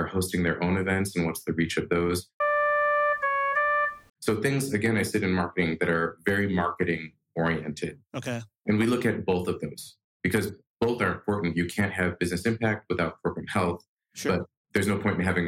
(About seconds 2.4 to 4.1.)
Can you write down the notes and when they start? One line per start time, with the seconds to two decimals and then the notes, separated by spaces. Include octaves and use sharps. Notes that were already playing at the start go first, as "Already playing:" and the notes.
Already playing: D5
3.22 C#5
3.55 D5